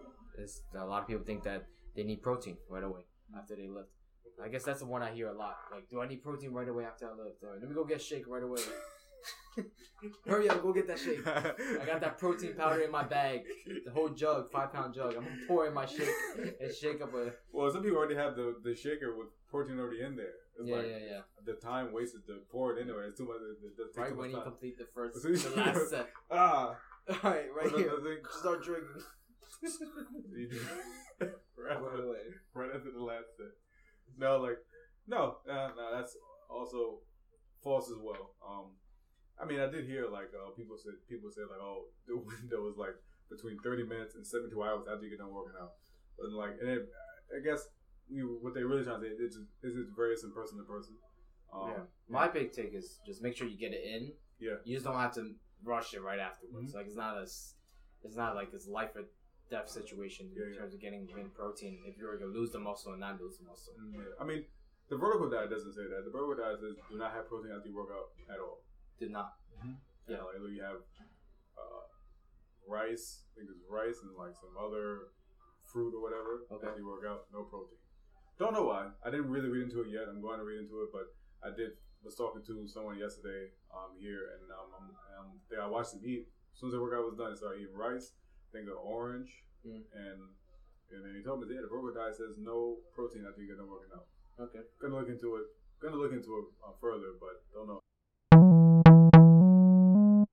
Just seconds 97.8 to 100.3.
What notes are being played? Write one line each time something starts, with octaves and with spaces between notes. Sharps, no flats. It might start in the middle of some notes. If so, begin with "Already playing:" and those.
E3
F#3
E3
E3
E3
F#3
G#3